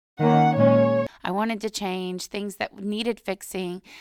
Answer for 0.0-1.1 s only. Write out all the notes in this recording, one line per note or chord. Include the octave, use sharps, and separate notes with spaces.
D#3 A#3 C#4 F#5
A#2 G#3 C#4 C#5